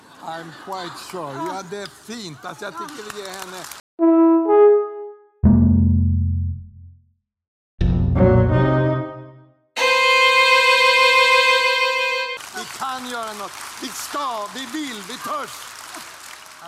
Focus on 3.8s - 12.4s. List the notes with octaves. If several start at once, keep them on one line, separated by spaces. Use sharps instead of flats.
E4
G#4
F1 G#3 A#3
F1 B1 F2
A#2 F#3
C3 D#4
B4 C5